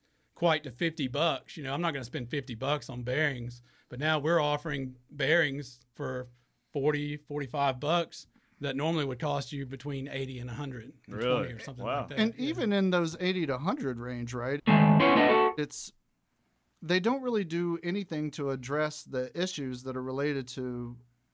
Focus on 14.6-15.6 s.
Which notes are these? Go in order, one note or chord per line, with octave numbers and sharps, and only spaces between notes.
D#3 G#3 A3
B3 C#4 E4 C#5 C6
A3 B3 D4 D#5
F#4 A4